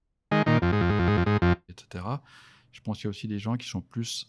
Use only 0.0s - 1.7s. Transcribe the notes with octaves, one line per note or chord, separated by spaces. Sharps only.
D#3 G#3
A#2 D#3
F2
G#2
F2
G#2
F2
G#2
F2
G#2
F2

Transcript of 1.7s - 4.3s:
etc. Je pense qu'il y a aussi des gens qui sont plus